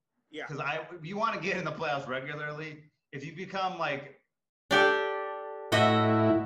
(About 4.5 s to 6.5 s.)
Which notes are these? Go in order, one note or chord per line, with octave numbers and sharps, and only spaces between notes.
D4 G4 A4
A2 E4 F#4 D#5 E5